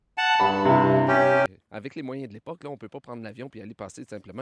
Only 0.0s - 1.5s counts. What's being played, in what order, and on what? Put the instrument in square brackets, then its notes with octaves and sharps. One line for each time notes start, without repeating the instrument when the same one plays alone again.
[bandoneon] F#5 A5
[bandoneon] G2 [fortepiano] B5
[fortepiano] C3 E4
[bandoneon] C#4 G4